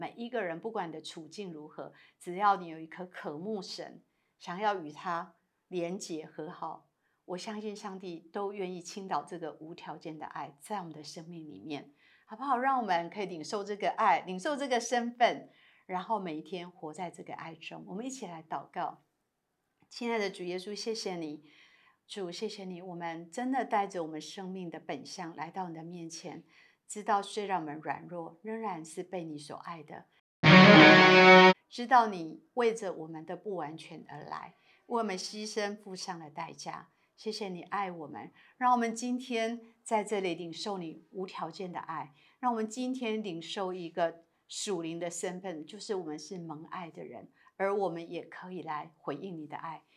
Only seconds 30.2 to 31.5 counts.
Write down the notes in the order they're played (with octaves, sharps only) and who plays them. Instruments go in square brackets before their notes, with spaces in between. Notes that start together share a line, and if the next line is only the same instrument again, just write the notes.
[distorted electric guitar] D#3
F#3
G#3
D#3
F#3